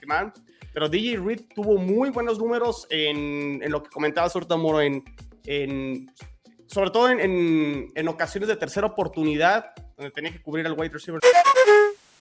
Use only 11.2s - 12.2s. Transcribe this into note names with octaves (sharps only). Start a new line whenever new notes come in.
B4
F5
C#6
C5
G#4